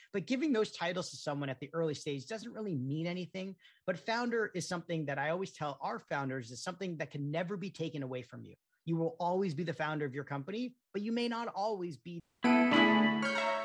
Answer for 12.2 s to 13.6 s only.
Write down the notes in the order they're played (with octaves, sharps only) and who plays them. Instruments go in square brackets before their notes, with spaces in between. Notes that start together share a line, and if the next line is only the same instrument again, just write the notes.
[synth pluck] B3 D7 D#7 [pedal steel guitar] E4 A4
[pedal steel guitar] D3 A3 B5 [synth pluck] D4 E4 G#4
[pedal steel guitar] C#5 [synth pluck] F6 G6
[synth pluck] E5 A#5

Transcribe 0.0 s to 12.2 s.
But giving those titles to someone at the early stage doesn't really mean anything. But founder is something that I always tell our founders is something that can never be taken away from you. You will always be the founder of your company, but you may not always be